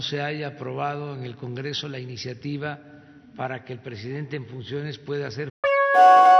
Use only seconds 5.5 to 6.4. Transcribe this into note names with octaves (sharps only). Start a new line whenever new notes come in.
C#5
F#5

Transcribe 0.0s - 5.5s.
se haya aprobado en el Congreso la iniciativa para que el presidente en funciones pueda ser